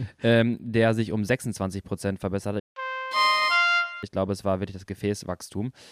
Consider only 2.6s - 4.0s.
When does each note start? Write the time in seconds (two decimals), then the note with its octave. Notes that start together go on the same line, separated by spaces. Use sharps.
2.78 C5
3.14 D#5 C6
3.50 F5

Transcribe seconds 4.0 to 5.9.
Ich glaube, es war wirklich das Gefäßwachstum.